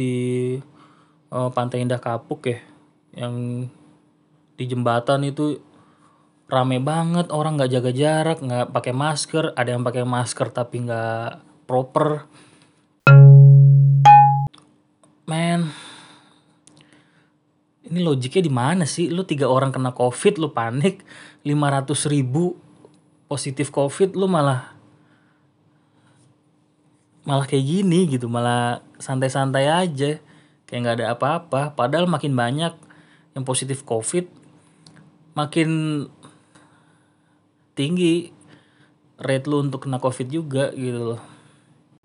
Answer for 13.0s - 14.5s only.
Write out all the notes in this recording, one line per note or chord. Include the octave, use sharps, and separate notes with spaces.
C#3
G#5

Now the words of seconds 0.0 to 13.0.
di uh, Pantai Indah Kapuk ya. Yang di jembatan itu rame banget orang nggak jaga jarak nggak pakai masker. Ada yang pakai masker tapi nggak proper.